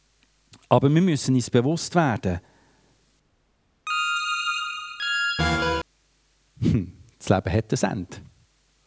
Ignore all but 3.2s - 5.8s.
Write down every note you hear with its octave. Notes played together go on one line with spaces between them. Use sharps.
D#6 F6
F6 G#6
D#2 E3 F5
B4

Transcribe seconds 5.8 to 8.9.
hm, das Leben hat ein Ende.